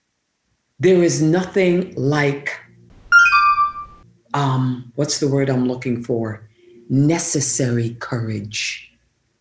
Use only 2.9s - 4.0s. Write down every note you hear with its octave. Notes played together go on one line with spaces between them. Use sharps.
F6
G6
D#7
D6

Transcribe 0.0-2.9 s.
there is nothing like